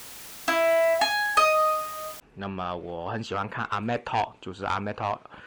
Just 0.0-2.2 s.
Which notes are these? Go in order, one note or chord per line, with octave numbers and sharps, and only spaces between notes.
E4
G#5
D#5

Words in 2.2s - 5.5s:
那么我很喜欢看阿 Metal，就是阿 Metal，